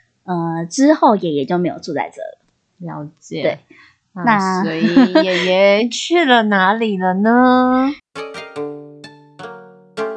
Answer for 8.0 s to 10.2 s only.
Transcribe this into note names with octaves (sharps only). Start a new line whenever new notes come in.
C#4 A4 D5 D#5
G4 A#4 D#5 F5
D3
A5
F#3 A#3
A3 C#4 F4 G4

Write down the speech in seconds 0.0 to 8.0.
呃，之后爷爷就没有住在这了。了解。对，那所以爷爷去了哪里了呢？